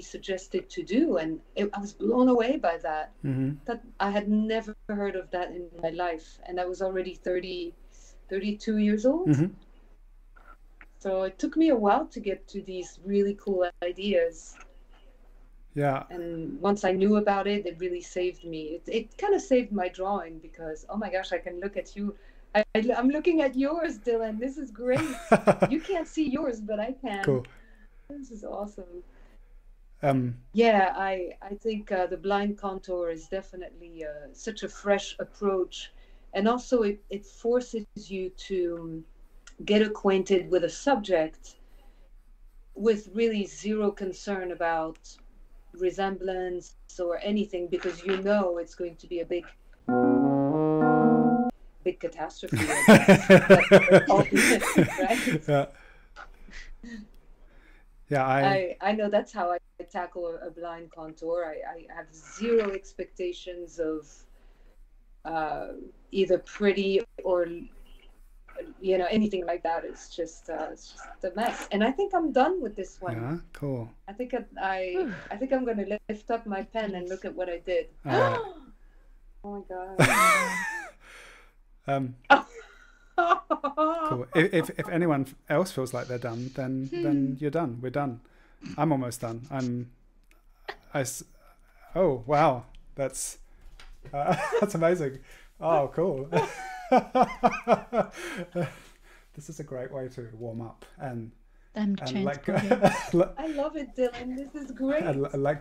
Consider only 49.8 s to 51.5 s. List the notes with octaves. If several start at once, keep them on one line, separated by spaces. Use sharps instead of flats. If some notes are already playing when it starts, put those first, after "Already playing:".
B2 B3
C#4
C#3
D#3
B3
A#3
B3